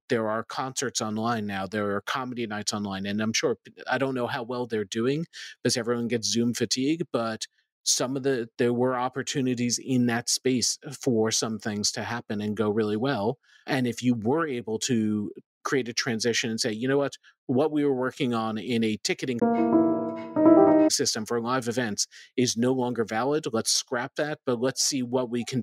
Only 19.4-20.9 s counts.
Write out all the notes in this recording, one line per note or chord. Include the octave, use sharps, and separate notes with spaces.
A#3
E4
E4
D#4
E4
G4
D#4